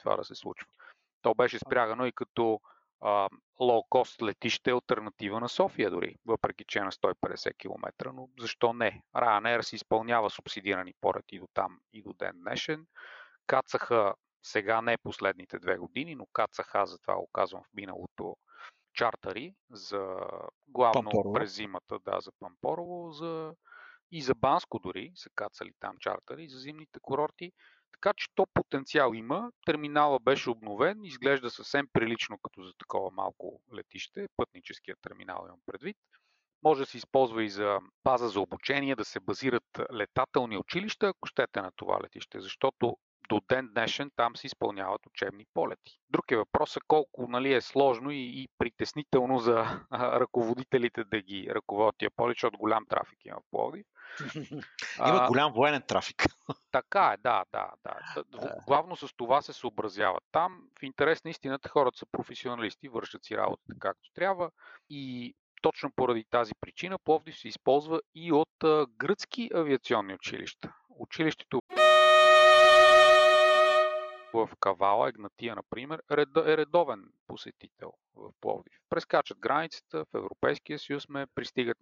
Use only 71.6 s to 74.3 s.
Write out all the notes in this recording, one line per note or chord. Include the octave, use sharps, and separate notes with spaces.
F#4 D#5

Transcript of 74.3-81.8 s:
в Кавала, Егнатия, например, е редовен посетител в Пловдив. Прескачат границата, в Европейския съюз ме пристигат